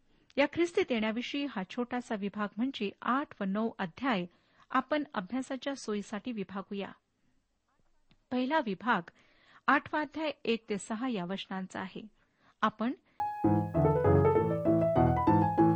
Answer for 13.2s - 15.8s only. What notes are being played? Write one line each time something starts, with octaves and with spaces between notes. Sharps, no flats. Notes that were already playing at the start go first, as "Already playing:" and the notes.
Already playing: G#5
G#2 E3
E2 D3 E5
A4
B4
F#2 C#3 E3 G#4
G#4
A4
A2 E3 A4
D5
A2 E3 E5
E5
E2 B2 F#5
F#5
B5
G#2 E3 A5
G#5
A2 E3 G#5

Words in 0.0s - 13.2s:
या ख्रिस्ती देण्याविषयी हा छोटासा विभाग म्हणजे आठ व नऊ अध्याय आपण अभ्यासाच्या सोयीसाठी विभागूया. पहिला विभाग आठवा अध्याय एक ते सहा या वचनांचा आहे. आपण